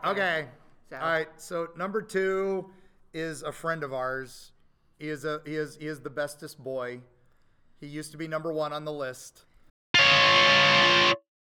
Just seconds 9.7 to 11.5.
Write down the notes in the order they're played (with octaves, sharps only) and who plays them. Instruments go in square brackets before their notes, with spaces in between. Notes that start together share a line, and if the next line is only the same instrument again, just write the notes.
[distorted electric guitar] F4 C#5